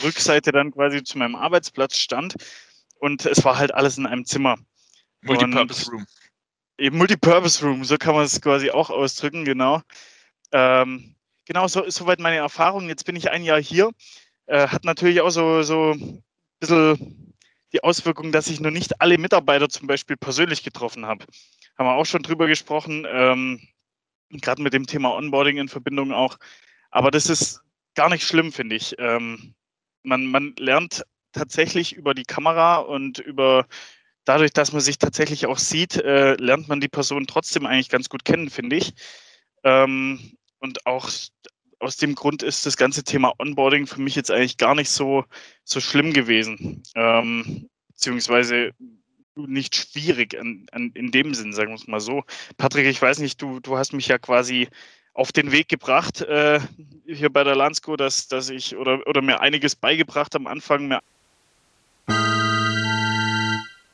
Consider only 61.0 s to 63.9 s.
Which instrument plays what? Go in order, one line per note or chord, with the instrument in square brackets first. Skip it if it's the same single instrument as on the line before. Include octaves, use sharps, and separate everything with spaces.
[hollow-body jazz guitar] A2 G#3 [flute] D#6 [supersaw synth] F6 G6 B6
[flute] A5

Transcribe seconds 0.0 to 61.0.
Rückseite dann quasi zu meinem Arbeitsplatz stand. Und es war halt alles in einem Zimmer. Multipurpose Room. Eben Multipurpose Room, so kann man es quasi auch ausdrücken, genau. Ähm, genau, so soweit meine Erfahrung. Jetzt bin ich ein Jahr hier. Äh, hat natürlich auch so, so ein bisschen die Auswirkung, dass ich noch nicht alle Mitarbeiter zum Beispiel persönlich getroffen habe. Haben wir auch schon drüber gesprochen, ähm, gerade mit dem Thema Onboarding in Verbindung auch. Aber das ist gar nicht schlimm, finde ich. Ähm, man, man lernt tatsächlich über die Kamera und über, dadurch, dass man sich tatsächlich auch sieht, äh, lernt man die Person trotzdem eigentlich ganz gut kennen, finde ich. Ähm, und auch aus dem Grund ist das ganze Thema Onboarding für mich jetzt eigentlich gar nicht so, so schlimm gewesen. Ähm, beziehungsweise nicht schwierig an, an, in dem Sinn, sagen wir es mal so. Patrick, ich weiß nicht, du, du hast mich ja quasi auf den Weg gebracht äh, hier bei der Landsco, dass, dass ich oder, oder mir einiges beigebracht am Anfang, mir